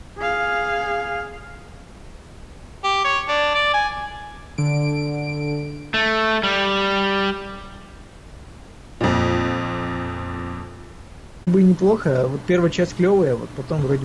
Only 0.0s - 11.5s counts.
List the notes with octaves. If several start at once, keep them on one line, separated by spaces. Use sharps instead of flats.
G#4 F5
G4
C#5
D4
D5
G#5
D3 D7
A3
G3
F2 A#2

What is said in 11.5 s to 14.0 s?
бы неплохо. а Вот первая часть клевая, вот потом вроде